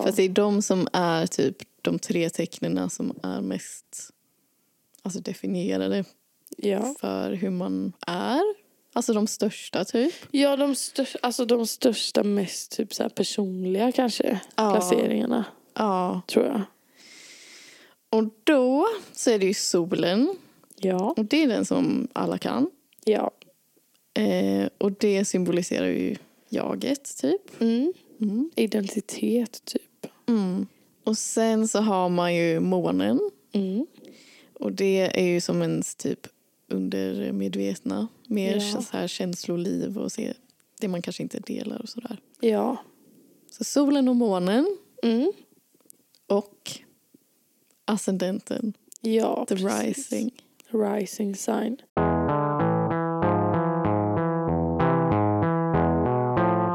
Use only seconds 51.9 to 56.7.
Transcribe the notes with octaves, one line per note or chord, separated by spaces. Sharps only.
E2 G#3
D3
A2 E3
E3
G#2 F3
E3
G#2
E3
E2
C3 E3
G#2
E3
E2 G#3
B2
A2 F3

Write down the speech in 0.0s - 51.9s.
För det är de som är typ de tre tecknen som är mest alltså definierade ja. för hur man är. Alltså de största typ. Ja, de, största, alltså de största, mest typ så här personliga kanske Ja. placeringarna, Ja. tror jag. Och då så är det ju solen. Ja. Och det är den som alla kan. Ja. Eh, och det symboliserar ju jaget, typ. Mm. Mm. Identitet, typ. Mm. Och sen så har man ju månen. Mm. Och det är ju som ens typ undermedvetna. Mer Ja. så här känsloliv och se det man kanske inte delar och sådär. Ja. Så solen och månen Mm. och ascendenten, Ja, the precis. rising. Rising sign.